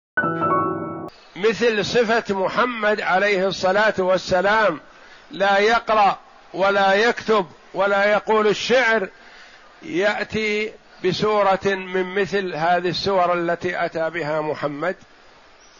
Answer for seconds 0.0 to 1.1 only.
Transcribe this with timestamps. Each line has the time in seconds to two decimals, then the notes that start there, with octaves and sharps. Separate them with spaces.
0.17 F#6
0.23 E3 E6
0.41 E6
0.50 C#6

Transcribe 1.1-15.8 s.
مثل صفة محمد عليه الصلاة والسلام لا يقرأ ولا يكتب ولا يقول الشعر يأتي بسورة من مثل هذه السور التي أتى بها محمد.